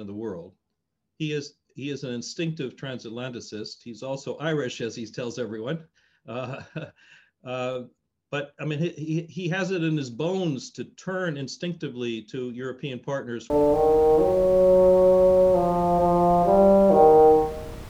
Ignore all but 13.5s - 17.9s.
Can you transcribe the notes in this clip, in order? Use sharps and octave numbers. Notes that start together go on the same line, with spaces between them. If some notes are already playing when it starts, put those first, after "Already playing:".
Already playing: D3
D#3
F#3
F3
F3
G3
D#3